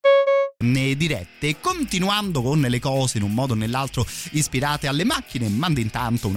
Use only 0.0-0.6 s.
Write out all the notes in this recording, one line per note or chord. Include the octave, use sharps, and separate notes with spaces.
C#5
C#5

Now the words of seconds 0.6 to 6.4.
dirette. Continuando con le cose in un modo o nell'altro ispirate alle macchine mando intanto un